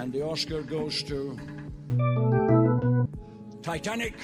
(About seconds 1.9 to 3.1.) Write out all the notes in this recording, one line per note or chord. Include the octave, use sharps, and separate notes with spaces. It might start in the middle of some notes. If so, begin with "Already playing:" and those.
Already playing: B2
D5
A3
G4
B2 E4
B3
B2 B3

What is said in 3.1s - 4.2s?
Titanic.